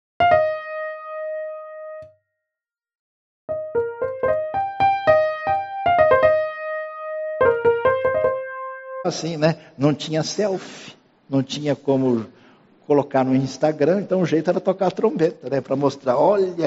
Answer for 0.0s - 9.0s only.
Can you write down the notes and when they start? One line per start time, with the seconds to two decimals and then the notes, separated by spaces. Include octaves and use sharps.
0.20 F5
0.31 D#5
3.49 D#5
3.75 A#4
4.02 C5
4.23 C5
4.28 D#5
4.54 G5
4.80 G5
5.07 D#5
5.47 G5
5.86 F5
5.99 D#5
6.11 C5
6.23 D#5
7.41 C5
7.45 A#4
7.65 A#4
7.85 C5
8.05 C5
8.14 D#5
8.24 C5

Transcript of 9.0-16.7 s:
assim, né? Não tinha selfie, não tinha como colocar no Instagram, então o jeito era tocar a trombeta, né? Para mostrar, olha